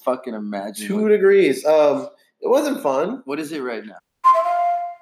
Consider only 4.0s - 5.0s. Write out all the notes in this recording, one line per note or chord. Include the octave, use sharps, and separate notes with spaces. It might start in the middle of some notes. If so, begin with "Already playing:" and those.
C6
E5
F5